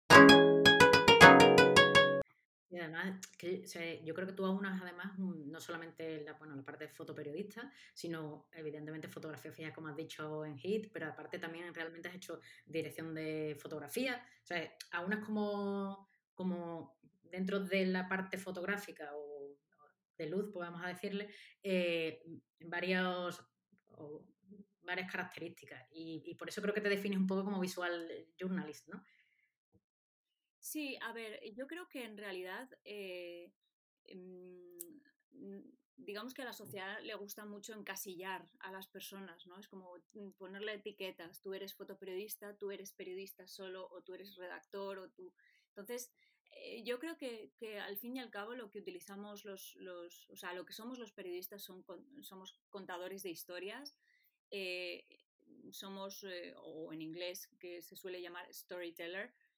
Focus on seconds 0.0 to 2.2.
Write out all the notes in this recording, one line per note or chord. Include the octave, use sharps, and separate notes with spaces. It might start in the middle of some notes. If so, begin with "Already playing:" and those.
E3 G#3 C#4 E4 A#5
G#5
G#5
B4
B4
A#4
C#3 F#3 B3 D#4 G#4
A#4
B4
C#5
C#5